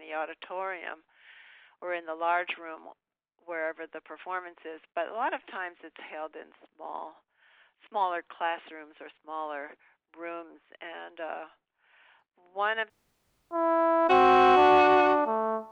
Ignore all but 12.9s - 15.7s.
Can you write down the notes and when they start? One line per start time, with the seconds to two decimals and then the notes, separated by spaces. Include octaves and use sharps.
13.53 E4
14.10 C4 F#4
14.57 D4
15.27 A3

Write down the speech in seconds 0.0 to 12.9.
the auditorium or in the large room wherever the performance is, but a lot of times it's held in small smaller classrooms or smaller rooms and uh one of